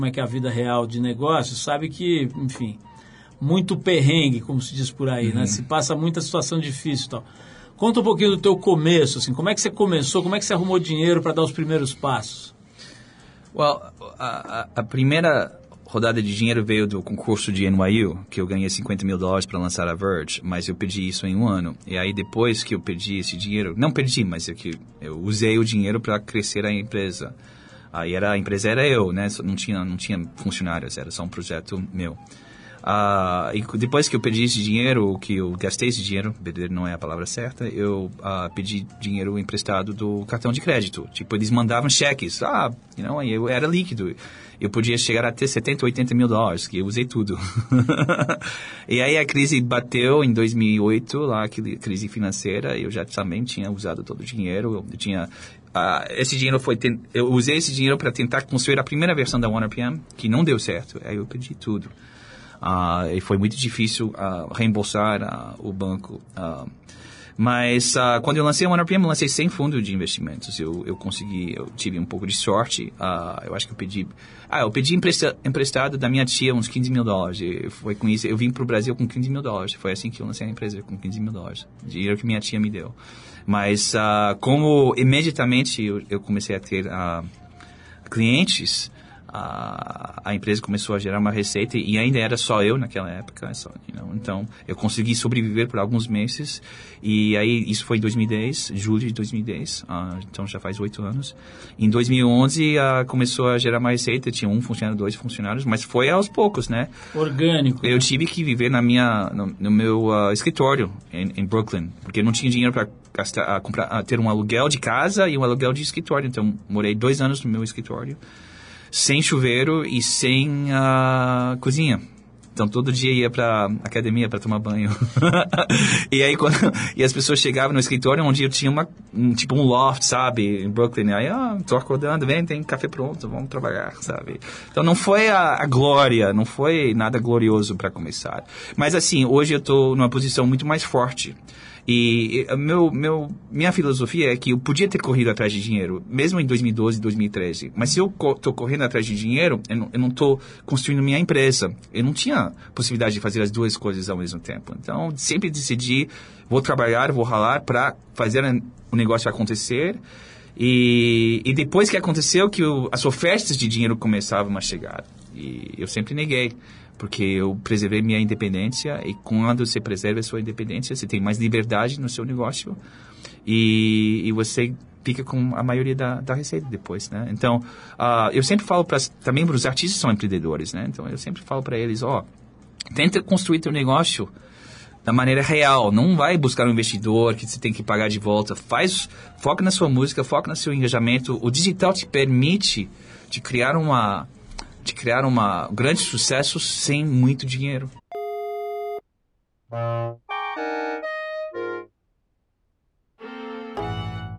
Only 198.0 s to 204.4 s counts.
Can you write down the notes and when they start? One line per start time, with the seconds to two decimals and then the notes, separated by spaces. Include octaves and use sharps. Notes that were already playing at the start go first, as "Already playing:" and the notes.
198.12 G#4 F5
199.71 A#2
200.29 G#4 G5 A#5 C#6 D6
200.57 D4 D#4 A#4 F#5 G#5 A5
201.03 D#5
201.54 G#2 F4 A#4
203.20 A#3 C4 A4
203.77 A1 G2 E3 E4 G#4 F#5